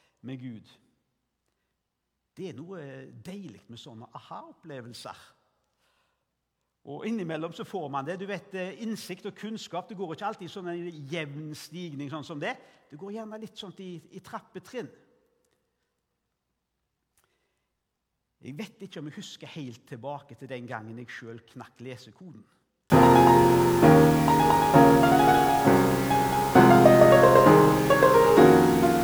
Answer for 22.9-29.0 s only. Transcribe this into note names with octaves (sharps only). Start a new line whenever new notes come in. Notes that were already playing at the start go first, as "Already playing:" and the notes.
F2 C3 F3 A#3
A#5
G#5
A#5
D#2 D#3 A#3 C#4
A#5
G#5
A#5
G#5
D#2 C#3 F3 A#3 C#4 A#5
F5
F#5
G#5
F#5
G#5
G#5
C2 C3 F#3 C#4
G#5
G#5
C2 C3 F3 G#3 F#5
F5
D#5
D#5
C#5
C5
C5
C2 C3 D#3 G#4
C#5
C5
A#4
G#4
F2 D#3 A#3 C#4 F#4
F4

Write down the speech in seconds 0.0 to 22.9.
med Gud. Det er noe deilig med sånne aha-opplevelser. Og Innimellom så får man det. Du vet, eh, Innsikt og kunnskap det går ikke alltid i sånn en jevn stigning. sånn som Det Det går gjerne litt sånn i, i trappetrinn. Jeg vet ikke om jeg husker helt tilbake til den gangen jeg sjøl knakk lesekoden.